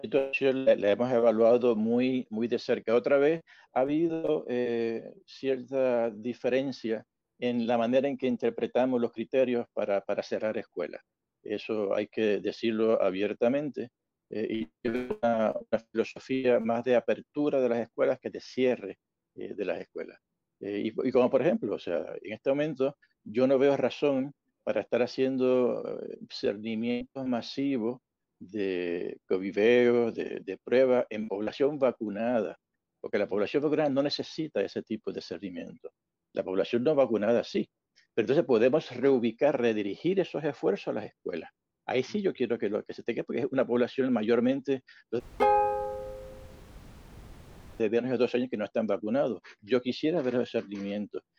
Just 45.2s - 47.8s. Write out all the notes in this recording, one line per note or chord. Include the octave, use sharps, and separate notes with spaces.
G#4 C5 G#5